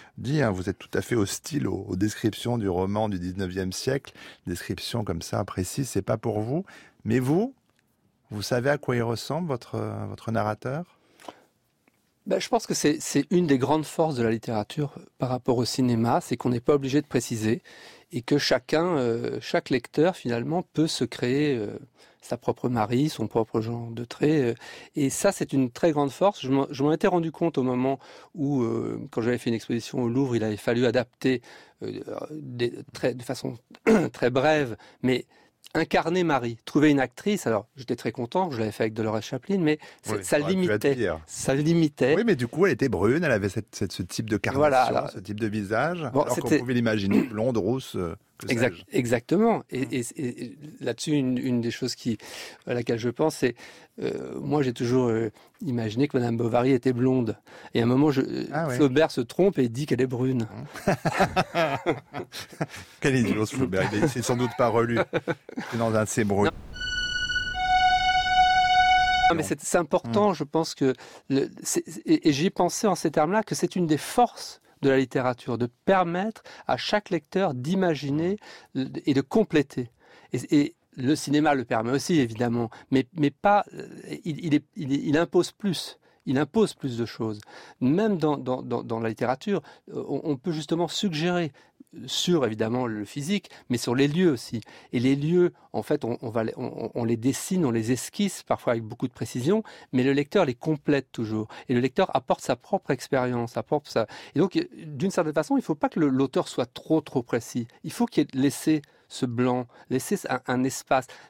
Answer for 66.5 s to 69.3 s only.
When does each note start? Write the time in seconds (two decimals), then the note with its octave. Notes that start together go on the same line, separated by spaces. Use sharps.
66.72 F#6
67.52 F#5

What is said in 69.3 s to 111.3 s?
Non, mais c'est important. Mmh. Je pense que, le, et, et j'y pensé en ces termes-là, que c'est une des forces de la littérature, de permettre à chaque lecteur d'imaginer et de compléter. Et, et, le cinéma le permet aussi, évidemment, mais, pas, il, il, il, impose plus il impose plus de choses. Même dans, la littérature, on, on, peut justement suggérer sur évidemment le physique, mais sur les lieux aussi. Et les lieux, en fait, on, va, on, les dessine, on les esquisse parfois avec beaucoup de précision, mais le lecteur les complète toujours. Et le lecteur apporte sa propre expérience, apporte ça. Et donc, d'une certaine façon, il ne faut pas que l'auteur soit trop trop précis. Il faut qu'il laisse ce blanc, laisser un espace,